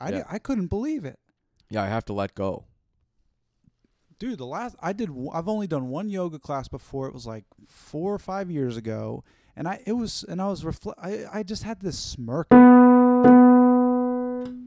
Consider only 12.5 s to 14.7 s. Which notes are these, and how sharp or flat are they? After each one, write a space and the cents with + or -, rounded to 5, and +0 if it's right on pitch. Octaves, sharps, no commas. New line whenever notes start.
B3 +5
B3 +10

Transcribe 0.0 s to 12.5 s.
I, Yeah. I couldn't believe it. Yeah, I have to let go. Dude, the last I did I've only done one yoga class before. It was like 4 or 5 years ago, and I it was and I was refle- I I just had this smirk